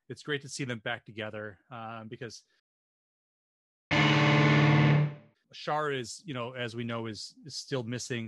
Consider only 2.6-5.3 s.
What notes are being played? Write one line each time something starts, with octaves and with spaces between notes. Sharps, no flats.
A2 D3 D4 D#4 D5